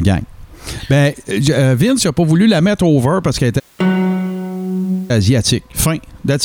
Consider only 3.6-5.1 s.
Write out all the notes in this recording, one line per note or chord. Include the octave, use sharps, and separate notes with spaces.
F#3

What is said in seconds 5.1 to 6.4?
asiatique. Fin. That's